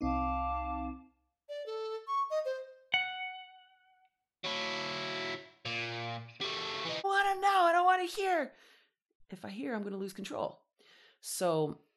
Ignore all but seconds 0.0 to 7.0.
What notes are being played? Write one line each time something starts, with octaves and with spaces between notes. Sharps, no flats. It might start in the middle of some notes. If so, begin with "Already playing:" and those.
C2 C4 D#4 F5 A5 D6
D5
A4
C#6
D#5
C5
F#5
F#3 E4
A#2
G3 A3
E3 D#4